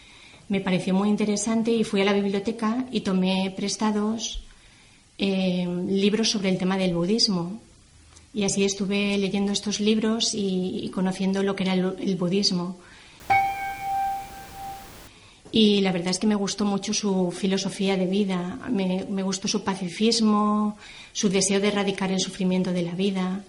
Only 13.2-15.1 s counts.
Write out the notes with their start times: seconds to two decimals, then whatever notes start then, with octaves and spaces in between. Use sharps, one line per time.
13.30 G5 C#7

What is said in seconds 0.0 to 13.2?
Me pareció muy interesante y fui a la biblioteca y tomé prestados eh, libros sobre el tema del budismo. Y así estuve leyendo estos libros y, conociendo lo que era el, budismo.